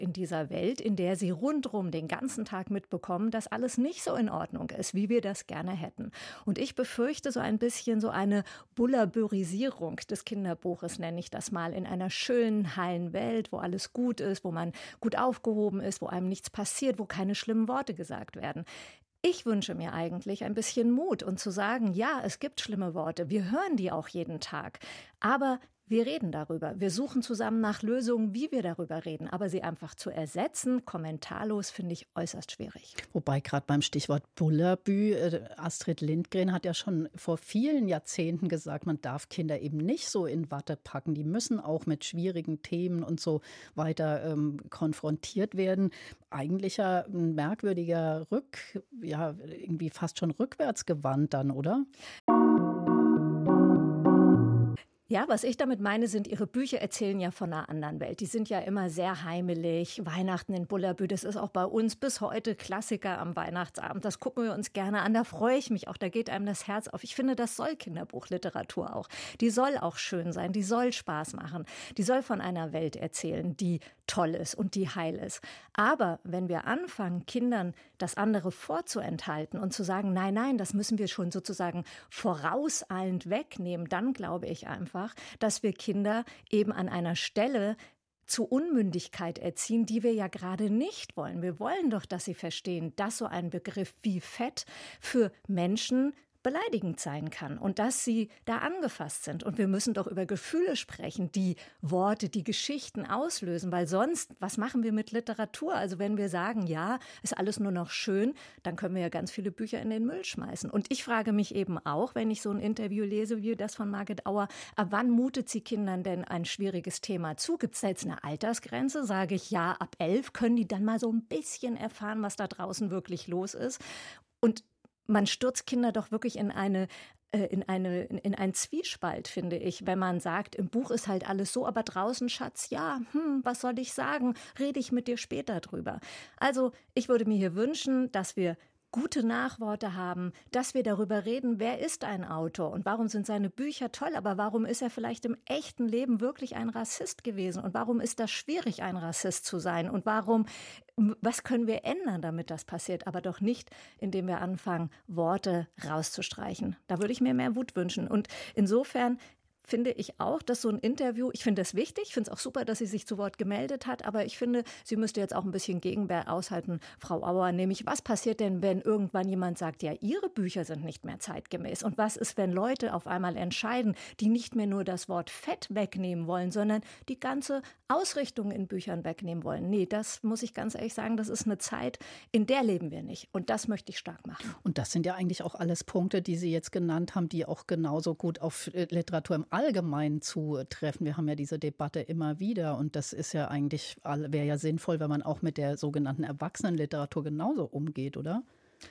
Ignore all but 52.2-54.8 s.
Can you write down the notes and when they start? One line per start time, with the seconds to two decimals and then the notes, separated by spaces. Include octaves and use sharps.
52.28 A#3 D#4 F#4
52.58 F3
52.87 A#3 D#4 F#4
53.16 D#3
53.46 F#3 C4 D#4 F#4
53.76 D#3
54.05 F#3 C4 D#4 F#4
54.34 A#2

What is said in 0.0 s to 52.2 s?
in dieser Welt, in der sie rundrum den ganzen Tag mitbekommen, dass alles nicht so in Ordnung ist, wie wir das gerne hätten. Und ich befürchte so ein bisschen so eine Bullabürisierung des Kinderbuches, nenne ich das mal, in einer schönen schönen, heilen Welt, wo alles gut ist, wo man gut aufgehoben ist, wo einem nichts passiert, wo keine schlimmen Worte gesagt werden. Ich wünsche mir eigentlich ein bisschen Mut und zu sagen, ja, es gibt schlimme Worte, wir hören die auch jeden Tag, aber wir reden darüber. Wir suchen zusammen nach Lösungen, wie wir darüber reden. Aber sie einfach zu ersetzen, kommentarlos, finde ich äußerst schwierig. Wobei gerade beim Stichwort Bullabü, äh, Astrid Lindgren hat ja schon vor vielen Jahrzehnten gesagt, man darf Kinder eben nicht so in Watte packen. Die müssen auch mit schwierigen Themen und so weiter ähm, konfrontiert werden. Eigentlich ja ein merkwürdiger Rück, ja, irgendwie fast schon rückwärts gewandt dann, oder?